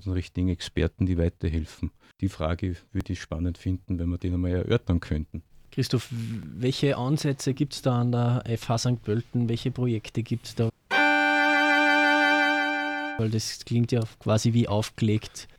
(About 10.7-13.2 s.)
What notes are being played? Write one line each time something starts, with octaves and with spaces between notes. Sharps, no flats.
D4 G5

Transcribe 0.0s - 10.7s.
den richtigen Experten, die weiterhelfen. Die Frage würde ich spannend finden, wenn wir die einmal erörtern könnten. Christoph, welche Ansätze gibt es da an der FH St. Pölten? Welche Projekte gibt es da?